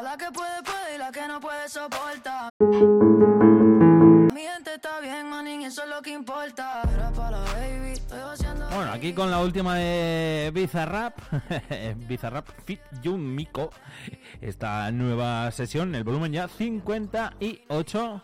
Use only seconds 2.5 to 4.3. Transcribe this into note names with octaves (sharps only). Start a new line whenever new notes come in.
G#3
G#3
A2
G#3
A2
A2
E3
A2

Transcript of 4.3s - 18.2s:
Mi gente está bien, manín, eso es lo que importa. Era para la baby, estoy haciendo. Bueno, aquí con la última de Bizarrap, Bizarrap Fit Jun Miko, esta nueva sesión, el volumen ya 58.